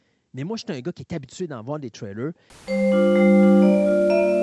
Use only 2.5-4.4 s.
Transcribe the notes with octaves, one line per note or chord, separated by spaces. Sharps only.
G3 C5
D4 F4
G3
D4 F4
A#3 D5
F4
A#3 E5